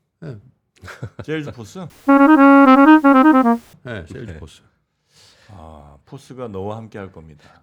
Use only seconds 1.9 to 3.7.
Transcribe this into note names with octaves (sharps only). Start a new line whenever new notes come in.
C#4
C#4
D#4
C#4
C4
C#4
D#4
C#4
C4
D#4
C4
A#3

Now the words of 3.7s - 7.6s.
네, 세일즈포스. 아, force가 너와 함께 할 겁니다.